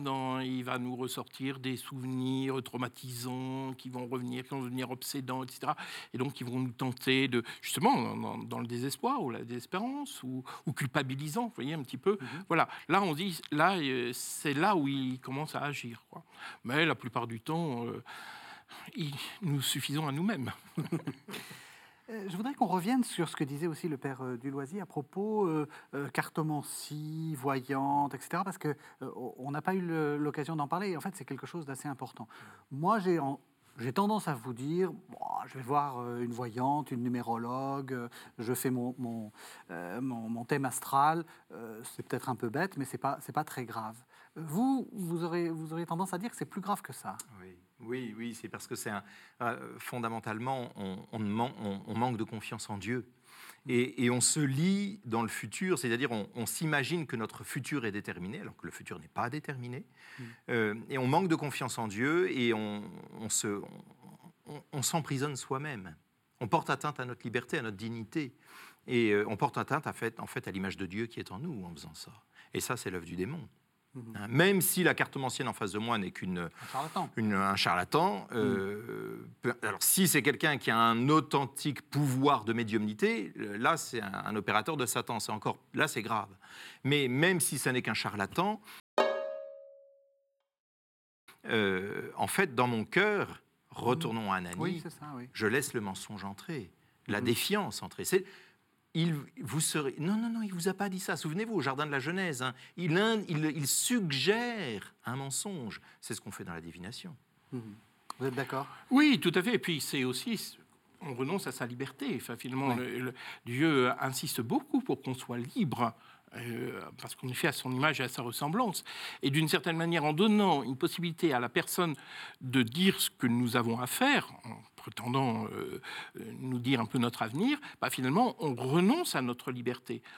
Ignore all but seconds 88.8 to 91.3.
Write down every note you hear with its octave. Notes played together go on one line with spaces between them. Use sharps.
C#5 D#5